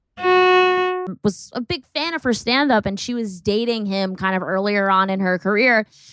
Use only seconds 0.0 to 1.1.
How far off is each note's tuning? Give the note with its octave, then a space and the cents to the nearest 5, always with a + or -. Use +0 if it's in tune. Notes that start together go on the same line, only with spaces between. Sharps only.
F#4 -15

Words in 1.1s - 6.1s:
was a big fan of her stand up and she was dating him kind of earlier on in her career.